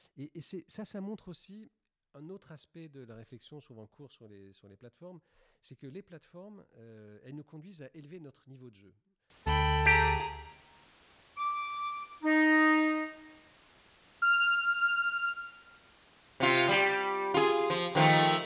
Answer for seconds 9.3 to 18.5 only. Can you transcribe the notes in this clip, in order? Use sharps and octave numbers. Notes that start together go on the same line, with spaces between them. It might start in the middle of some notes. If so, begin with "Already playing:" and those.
D2 A4 G5 B5
G4 G#4 A#5
D6
D#4
F6
C3 F4
G3 G4
F4 G#4
F3
D#3 F3 A3